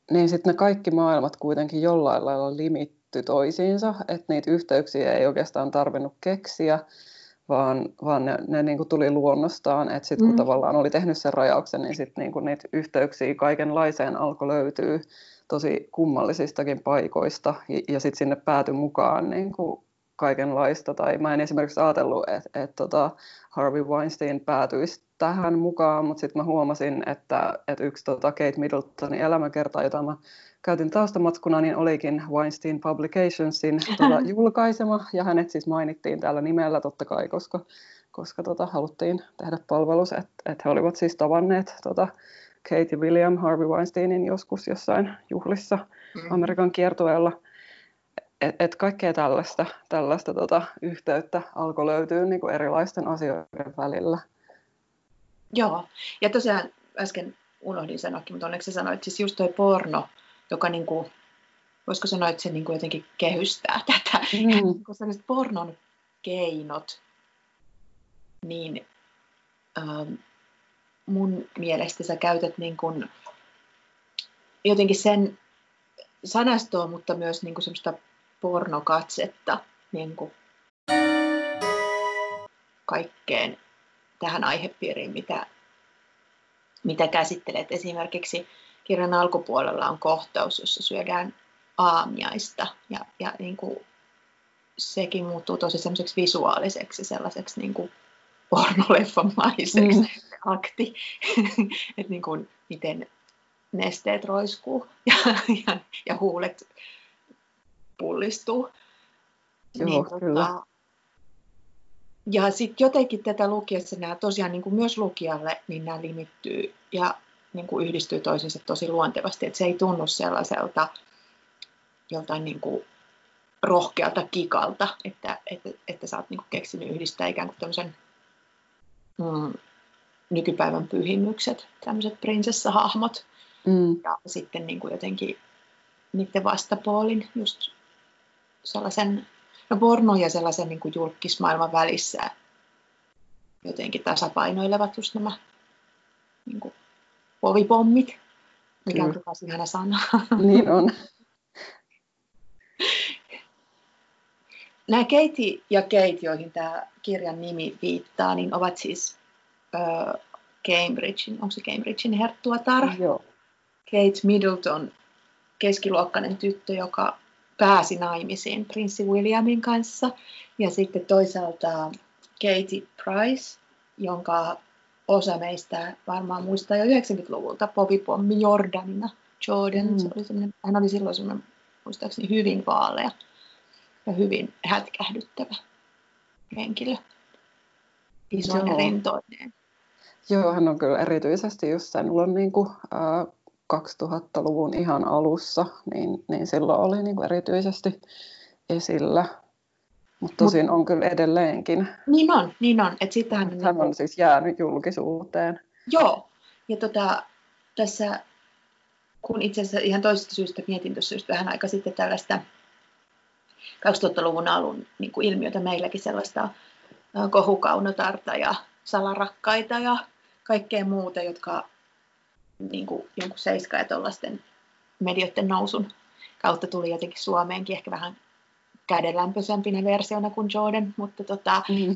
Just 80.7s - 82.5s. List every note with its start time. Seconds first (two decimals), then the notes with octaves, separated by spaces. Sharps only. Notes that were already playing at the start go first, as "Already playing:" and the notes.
80.88 C#4 D#4 D5 F#5 A#5
81.61 G#4 C#5 D#5 B5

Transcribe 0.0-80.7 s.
niin sitten ne kaikki maailmat kuitenkin jollain lailla limitty toisiinsa, että niitä yhteyksiä ei oikeastaan tarvinnut keksiä, vaan, vaan ne, ne niin kuin tuli luonnostaan, että sitten kun mm. tavallaan oli tehnyt sen rajauksen, niin sitten niin niitä yhteyksiä kaikenlaiseen alkoi löytyä tosi kummallisistakin paikoista, ja, ja sitten sinne päätyi mukaan niin kuin kaikenlaista, tai mä en esimerkiksi ajatellut, että, että tota Harvey Weinstein päätyisi tähän mukaan, mutta sitten mä huomasin, että, että yksi tota Kate Middletonin elämäkerta, jota mä käytin taustamatskuna, niin olikin Weinstein Publicationsin tuota, julkaisema, ja hänet siis mainittiin täällä nimellä totta kai, koska, koska tota, haluttiin tehdä palvelus, että et he olivat siis tavanneet tota, Katie William Harvey Weinsteinin joskus jossain juhlissa mm. Amerikan kiertueella. Että et kaikkea tällaista, tällaista tota, yhteyttä alkoi löytyä niin kuin erilaisten asioiden välillä. Joo, ja tosiaan äsken unohdin sanoakin, mutta onneksi sanoit, siis just toi porno, joka niin kuin, voisiko sanoa, että se niin kuin jotenkin kehystää tätä, mm. kun sellaiset pornon keinot, niin ähm, mun mielestä sä käytät niin kuin jotenkin sen sanastoa, mutta myös niin kuin semmoista pornokatsetta niin kuin